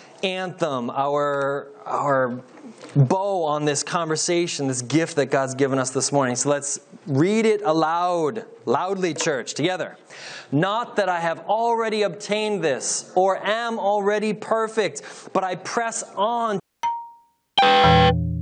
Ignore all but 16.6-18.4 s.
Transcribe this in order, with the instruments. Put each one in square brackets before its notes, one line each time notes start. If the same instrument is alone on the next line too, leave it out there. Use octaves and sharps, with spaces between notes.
[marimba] A#5
[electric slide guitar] B4 G5
[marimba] E2 A#2 E3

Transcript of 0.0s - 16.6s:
anthem, our, our bow on this conversation, this gift that God's given us this morning. So let's read it aloud, loudly, church, together. Not that I have already obtained this or am already perfect, but I press on